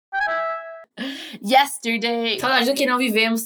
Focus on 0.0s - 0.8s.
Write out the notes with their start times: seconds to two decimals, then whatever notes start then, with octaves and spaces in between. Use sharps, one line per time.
0.14 G5
0.21 G#5
0.28 E5